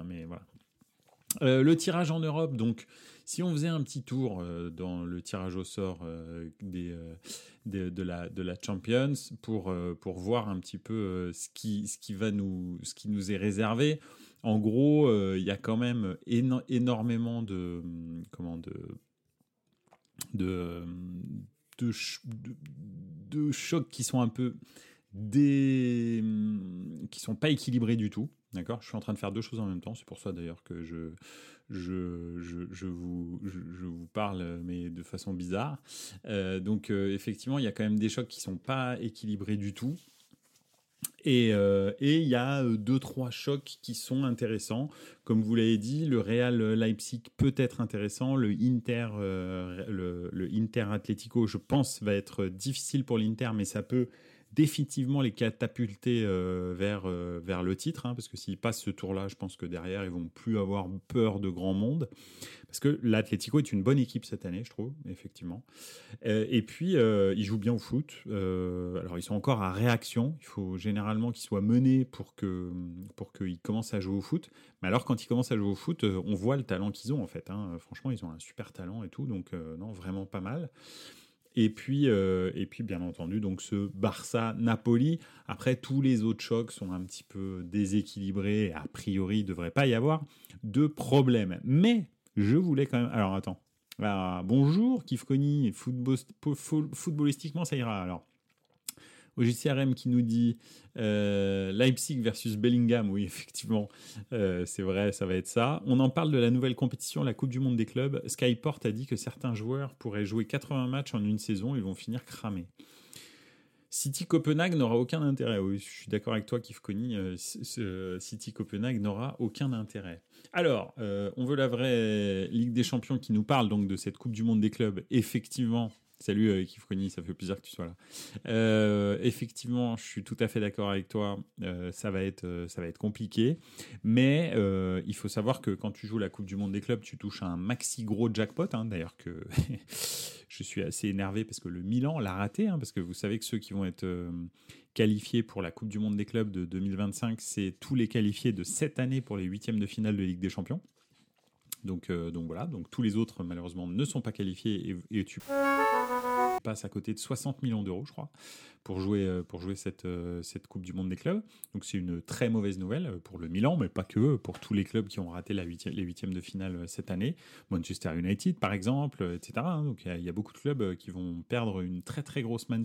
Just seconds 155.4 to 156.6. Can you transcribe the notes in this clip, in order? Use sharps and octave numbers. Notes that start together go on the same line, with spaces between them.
C#4
C#5
A4
B3
B3
B3
F#4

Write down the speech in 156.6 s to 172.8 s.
passes à côté de 60 millions d'euros, je crois, pour jouer, euh, pour jouer cette, euh, cette Coupe du Monde des clubs. Donc c'est une très mauvaise nouvelle pour le Milan, mais pas que, pour tous les clubs qui ont raté la les huitièmes de finale cette année. Manchester United par exemple, etc. Hein. Donc il y, a beaucoup de clubs qui vont perdre une très très grosse manne